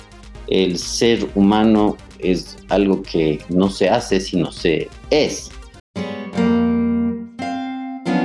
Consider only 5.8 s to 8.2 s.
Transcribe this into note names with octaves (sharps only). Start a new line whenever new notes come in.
G3 G#3 B3 C#5
F2 G3 A#3
C4 F5
D#3 F3 B3 C#4 D4 F4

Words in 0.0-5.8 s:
El ser humano es algo que no se hace, sino se es.